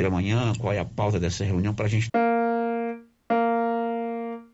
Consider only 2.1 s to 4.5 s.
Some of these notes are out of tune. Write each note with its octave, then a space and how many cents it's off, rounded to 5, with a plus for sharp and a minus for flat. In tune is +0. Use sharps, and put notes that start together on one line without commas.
A#3 -5
A#3 -10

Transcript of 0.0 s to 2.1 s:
amanhã, qual é a pauta dessa reunião, para a gente